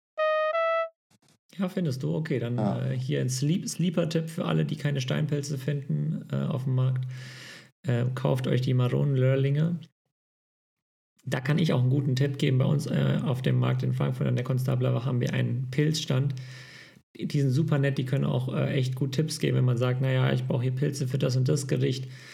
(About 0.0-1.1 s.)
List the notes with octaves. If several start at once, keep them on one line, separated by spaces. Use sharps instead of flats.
D#5
E5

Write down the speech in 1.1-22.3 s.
Ja, findest du? Okay, dann ja. äh, hier ein Sleep Sleeper-Tipp für alle, die keine Steinpilze finden äh, auf dem Markt. Äh, kauft euch die Maronen-Lörlinge. Da kann ich auch einen guten Tipp geben. Bei uns äh, auf dem Markt in Frankfurt an der Konstablerwache haben wir einen Pilzstand. Die sind super nett, die können auch äh, echt gut Tipps geben, wenn man sagt, naja, ich brauche hier Pilze für das und das Gericht